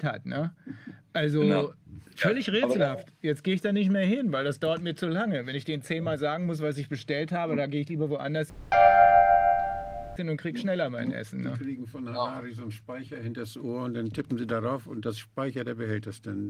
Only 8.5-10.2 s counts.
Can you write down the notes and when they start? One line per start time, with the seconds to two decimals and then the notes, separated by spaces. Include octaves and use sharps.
8.72 D5 F5 G5